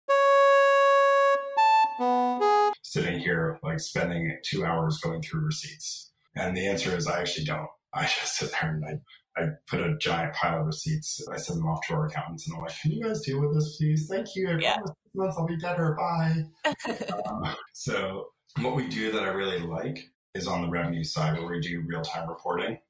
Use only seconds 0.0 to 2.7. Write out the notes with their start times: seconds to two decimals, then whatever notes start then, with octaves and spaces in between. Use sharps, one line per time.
0.09 C#5
1.57 A5
1.99 B3
2.40 G#4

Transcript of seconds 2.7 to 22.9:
sitting here like spending two hours going through receipts? And the answer is I actually don't. I just sit there and I, I put a giant pile of receipts. I send them off to our accountants and I'm like, can you guys deal with this, please? Thank you. I yeah. promise months I'll be better. Bye. um, so what we do that I really like is on the revenue side where we do real time reporting